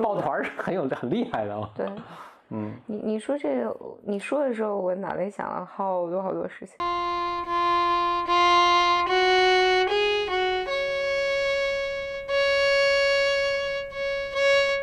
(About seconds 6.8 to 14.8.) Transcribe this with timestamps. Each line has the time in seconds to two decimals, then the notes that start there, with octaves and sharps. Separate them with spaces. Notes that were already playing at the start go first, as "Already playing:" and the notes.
Already playing: F4
7.46 F4
8.27 F4
9.09 F#4
9.89 G#4
10.30 F#4
10.70 C#5
12.31 C#5
13.93 C#5
14.35 C#5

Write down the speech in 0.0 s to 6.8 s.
抱团是很有很厉害的嘛。对嗯你你说这个，你说的时候，我脑袋想了好多好多事情。